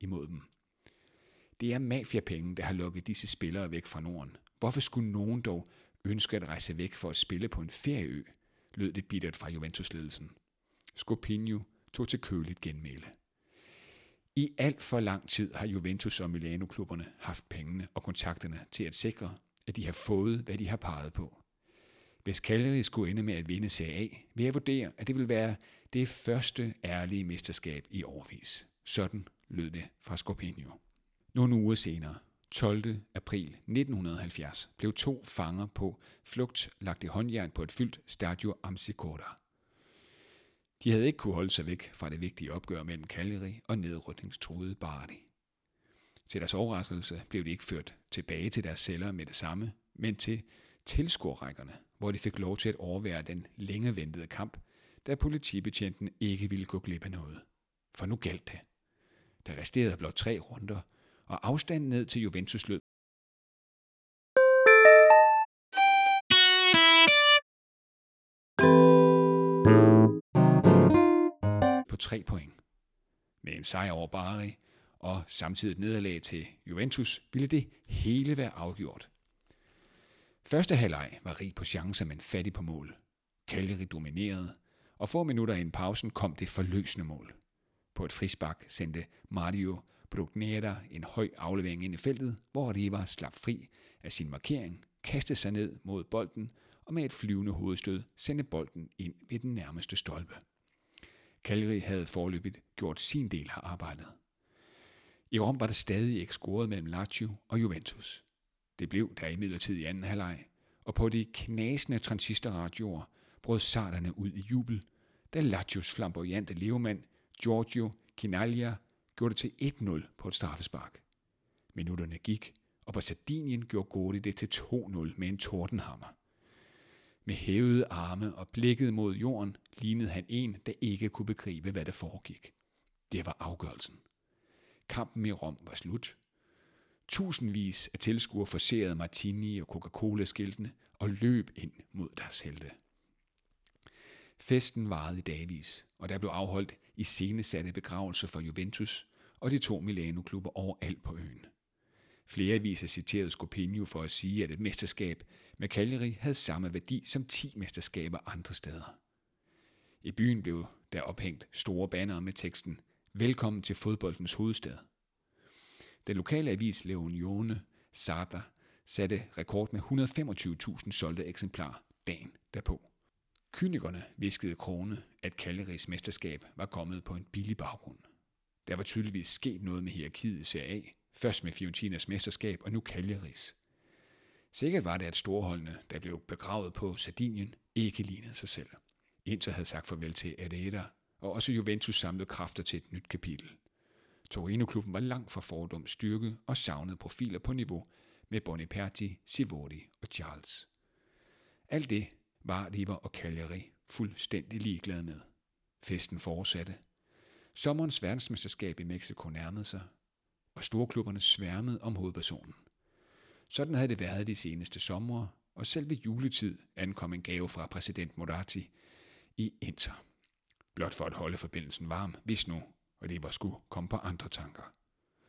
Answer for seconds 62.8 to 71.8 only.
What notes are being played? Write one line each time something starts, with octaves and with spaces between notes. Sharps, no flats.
C5
A4 A6 D7
D#5
A5
G5
F#4
E4
D5
E3 C4 G4 A4 B4
A2 D#4 G#4
C3 D#3 F#3
G#2 C#3 F3 F#3 A3 B3
D#4 F4
G#2
C4 D5 F#5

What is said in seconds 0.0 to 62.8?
imod dem. Det er mafiapenge, der har lukket disse spillere væk fra Norden. Hvorfor skulle nogen dog ønske at rejse væk for at spille på en ferieø, lød det bittert fra Juventus-ledelsen. Scopinio tog til køligt genmæle. I alt for lang tid har Juventus og Milano-klubberne haft pengene og kontakterne til at sikre, at de har fået, hvad de har peget på. Hvis Cagliari skulle ende med at vinde Serie A, vil jeg vurdere, at det vil være det første ærlige mesterskab i årvis. Sådan lød det fra Scorpino. Nogle uger senere, 12. april 1970, blev to fanger på flugt lagt i håndjern på et fyldt Stadio Amsicora. De havde ikke kunne holde sig væk fra det vigtige opgør mellem Cagliari og nedrykningstruede Bari. Til deres overraskelse blev de ikke ført tilbage til deres celler med det samme, men til tilskuerrækkerne, hvor de fik lov til at overvære den længe ventede kamp, da politibetjenten ikke ville gå glip af noget. For nu galt det. Der resterede blot tre runder, og afstanden ned til Juventus lød